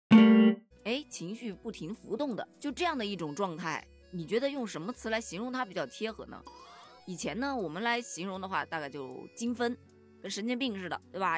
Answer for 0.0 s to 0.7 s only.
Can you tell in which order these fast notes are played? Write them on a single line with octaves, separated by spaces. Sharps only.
A3 A#3 G3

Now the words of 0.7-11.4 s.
哎，情绪不停浮动的，就这样的一种状态，你觉得用什么词来形容它比较贴合呢？以前呢，我们来形容的话，大概就精分，跟神经病似的，对吧？